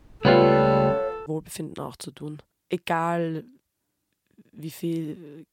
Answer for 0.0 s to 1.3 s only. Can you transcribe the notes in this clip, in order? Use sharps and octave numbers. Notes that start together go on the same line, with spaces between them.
C#2 G3 A3 B3 F4 A4 C#5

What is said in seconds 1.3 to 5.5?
Wohlbefinden auch zu tun. Egal wie viel